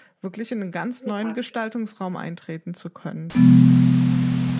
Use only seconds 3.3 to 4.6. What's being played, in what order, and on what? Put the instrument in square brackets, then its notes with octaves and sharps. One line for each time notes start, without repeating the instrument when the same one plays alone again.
[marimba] C3 F3 G#3 B3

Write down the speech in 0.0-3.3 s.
wirklich in einen ganz neuen Gestaltungsraum eintreten zu können.